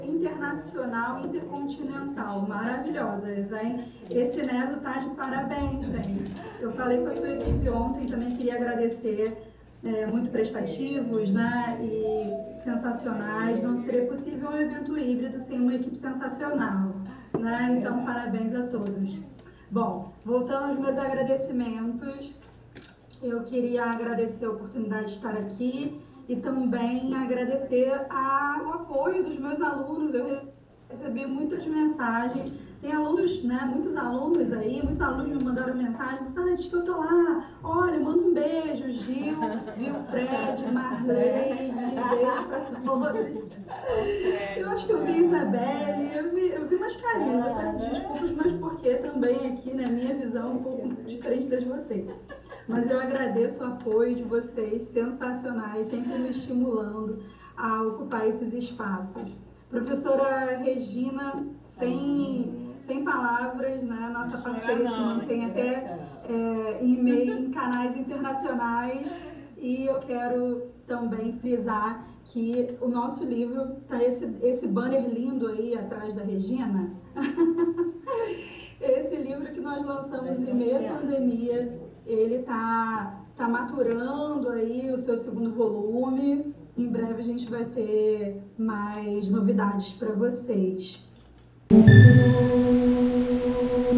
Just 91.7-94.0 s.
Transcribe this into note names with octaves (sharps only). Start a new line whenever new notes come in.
G3 A3
A2 C3 A6
B3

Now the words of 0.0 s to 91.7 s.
internacional, intercontinental, maravilhosas, hein? Esse Neso tá de parabéns, hein? Eu falei com a sua equipe ontem, também queria agradecer, é, muito prestativos, né? E sensacionais. Não seria possível um evento híbrido sem uma equipe sensacional, né? Então, parabéns a todos. Bom, voltando aos meus agradecimentos, eu queria agradecer a oportunidade de estar aqui e também agradecer a, o apoio dos meus alunos. Eu recebi muitas mensagens. Tem alunos, né, muitos alunos aí, muitos alunos me mandaram mensagem, Sara, diz que eu tô lá, olha, manda um beijo, Gil, viu, Fred, Marleide, beijo pra todos. Eu acho que eu vi Isabelle, eu vi, eu vi umas carinhas, eu peço desculpas, mas porque também aqui, né, minha visão é um pouco diferente das de vocês. Mas eu agradeço o apoio de vocês, sensacionais, sempre me estimulando a ocupar esses espaços. Professora Regina, sem, sem palavras, né? Nossa parceria se mantém até é, em meio em canais internacionais e eu quero também frisar que o nosso livro tá esse, esse banner lindo aí atrás da Regina. esse livro que nós lançamos em meio à pandemia ele está tá maturando aí o seu segundo volume. em breve a gente vai ter mais novidades para vocês.